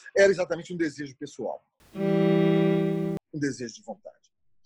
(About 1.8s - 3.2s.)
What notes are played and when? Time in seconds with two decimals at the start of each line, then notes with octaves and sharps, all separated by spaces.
1.97 E3 G3